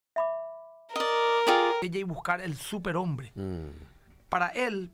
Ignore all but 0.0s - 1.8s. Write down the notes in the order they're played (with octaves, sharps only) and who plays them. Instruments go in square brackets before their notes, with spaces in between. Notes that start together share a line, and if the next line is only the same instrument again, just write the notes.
[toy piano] E5 B5 D6
[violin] A#4 [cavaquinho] D5 D#5
[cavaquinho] F4 G#4 D5 [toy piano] A4 G5 G#5